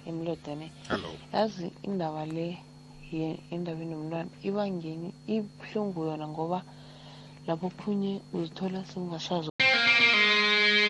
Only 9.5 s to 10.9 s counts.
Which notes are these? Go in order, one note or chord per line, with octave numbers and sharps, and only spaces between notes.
C4
A#3
A#3
A#3
G#3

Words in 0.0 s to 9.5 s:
emlodane hello. Yazi indaba le ye- endabeni yomntwana ibangeni ibuhlungu yona ngoba lapho khunye uzithola sengasazi